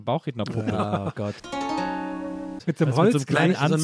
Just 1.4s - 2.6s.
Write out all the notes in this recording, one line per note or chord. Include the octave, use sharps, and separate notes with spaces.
F4
C#4
A4
D#4
F#3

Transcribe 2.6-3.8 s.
Mit so einem Also mit so einem Holz. kleinen so ein Anzug.